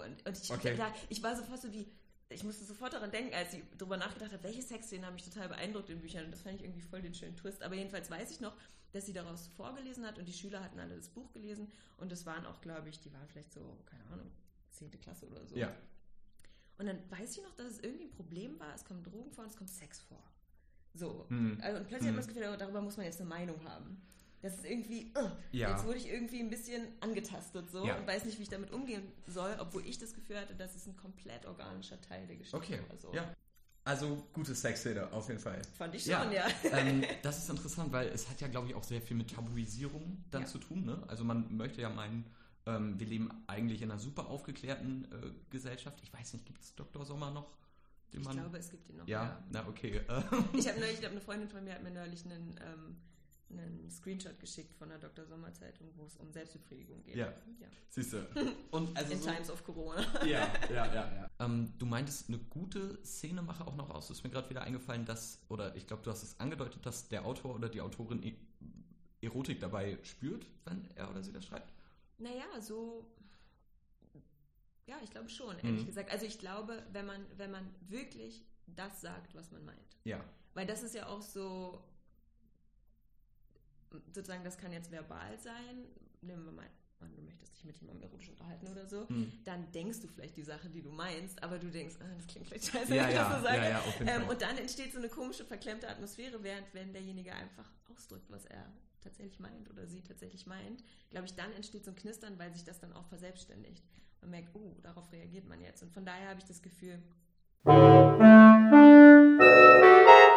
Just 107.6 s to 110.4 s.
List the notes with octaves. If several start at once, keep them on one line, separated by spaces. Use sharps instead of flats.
D#2 A2 D3
A3
D4
D2 B2 D#5 E6
F#4 G4 A4
G#4 A#4 C5 E5 F#5 A#5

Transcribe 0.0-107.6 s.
Und, und ich, Okay. da, ich war sofort so wie, ich musste sofort daran denken, als ich darüber nachgedacht habe, welche Sexszenen haben mich total beeindruckt in Büchern. Und das fand ich irgendwie voll den schönen Twist. Aber jedenfalls weiß ich noch, dass sie daraus vorgelesen hat und die Schüler hatten alle das Buch gelesen. Und das waren auch, glaube ich, die waren vielleicht so, keine Ahnung, 10. Klasse oder so. ja. Und dann weiß ich noch, dass es irgendwie ein Problem war. Es kommen Drogen vor und es kommt Sex vor. So. Hm. Also, und plötzlich Hm. hat man das Gefühl, darüber muss man jetzt eine Meinung haben. Das ist irgendwie, uh, Ja. jetzt wurde ich irgendwie ein bisschen angetastet so Ja. und weiß nicht, wie ich damit umgehen soll, obwohl ich das Gefühl hatte, dass es ein komplett organischer Teil der Geschichte Okay. war. So. Ja. Also gute Sexszene, auf jeden Fall. Fand ich schon, ja. ähm, das ist interessant, weil es hat ja, glaube ich, auch sehr viel mit Tabuisierung dann Ja. zu tun. Ne? Also man möchte ja meinen, ähm, wir leben eigentlich in einer super aufgeklärten äh, Gesellschaft. Ich weiß nicht, gibt es Dr. Sommer noch? Den Ich glaube, es gibt ihn noch. ja, Ja. na okay. Ich habe neulich, ich glaube, eine Freundin von mir hat mir neulich einen, ähm, einen Screenshot geschickt von der Dr. Sommer Zeitung, wo es um Selbstbefriedigung geht. Ja. ja. Siehst du. Also In so, Times of Corona. ja, ja, ja, ja. Ähm, du meintest, eine gute Szene mache auch noch aus. Ist mir gerade wieder eingefallen, dass, oder ich glaube, du hast es angedeutet, dass der Autor oder die Autorin e Erotik dabei spürt, wenn er oder sie das schreibt. Naja, so. Ja, ich glaube schon, ehrlich Mhm. gesagt. Also ich glaube, wenn man, wenn man wirklich das sagt, was man meint. Ja. Weil das ist ja auch so, sozusagen, das kann jetzt verbal sein. Nehmen wir mal an, du möchtest dich mit jemandem erotisch unterhalten oder so. Hm. Dann denkst du vielleicht die Sache, die du meinst, aber du denkst, ah, das klingt vielleicht scheiße, Ja, wenn ich ja, das so sage. ja, ähm, und dann entsteht so eine komische, verklemmte Atmosphäre, während wenn derjenige einfach ausdrückt, was er tatsächlich meint oder sie tatsächlich meint, glaube ich, dann entsteht so ein Knistern, weil sich das dann auch verselbstständigt. Man merkt, oh, darauf reagiert man jetzt. Und von daher habe ich das Gefühl,